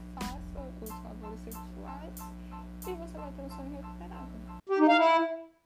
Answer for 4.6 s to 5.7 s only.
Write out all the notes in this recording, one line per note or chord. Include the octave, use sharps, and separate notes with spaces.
G4
D#4
F5
E4